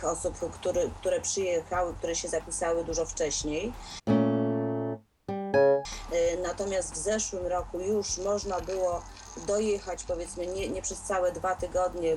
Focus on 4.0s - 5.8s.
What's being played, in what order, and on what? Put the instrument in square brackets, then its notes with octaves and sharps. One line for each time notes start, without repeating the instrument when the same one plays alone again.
[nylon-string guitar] A#2 A3 C#4
G3
[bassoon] C#3 [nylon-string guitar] G#5